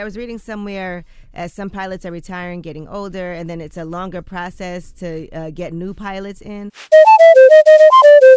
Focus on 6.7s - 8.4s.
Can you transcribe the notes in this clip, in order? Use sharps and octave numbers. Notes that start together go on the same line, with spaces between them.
D#5
A5
E5
C5
D#5
D#5
D#5
C6
D5
C5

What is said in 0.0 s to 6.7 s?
I was reading somewhere as some pilots are retiring, getting older, and then it's a longer process to uh, get new pilots in.